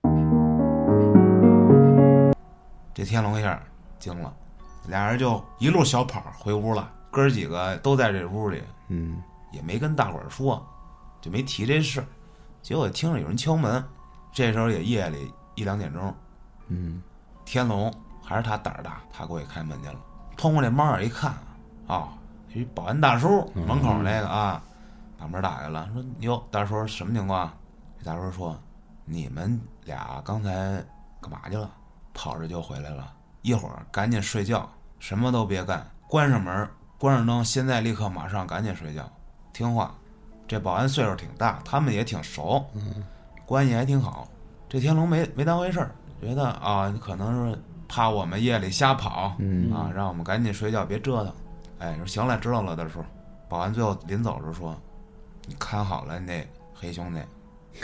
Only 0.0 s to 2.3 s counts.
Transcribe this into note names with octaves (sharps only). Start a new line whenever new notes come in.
D#2
A#3
C#4
G#2
F#3
A#3
C#3
C#4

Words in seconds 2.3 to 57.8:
这天龙一下惊了，俩人就一路小跑回屋了。哥儿几个都在这屋里，嗯，也没跟大伙儿说，就没提这事。结果听着有人敲门，这时候也夜里一两点钟，嗯，天龙还是他胆儿大，他过去开门去了。通过这猫眼一看，啊、是一保安大叔，门口那个啊，把门打开了，说：“哟，大叔什么情况？”这大叔说：“你们俩刚才干嘛去了？跑着就回来了，一会儿赶紧睡觉，什么都别干，关上门，关上灯，现在立刻马上赶紧睡觉，听话。”这保安岁数挺大，他们也挺熟，关系还挺好。这天龙没没当回事儿，觉得啊，你可能是怕我们夜里瞎跑，嗯啊，让我们赶紧睡觉，别折腾。哎，说行了，知道了。大叔，保安最后临走时说：“你看好了你那黑兄弟。”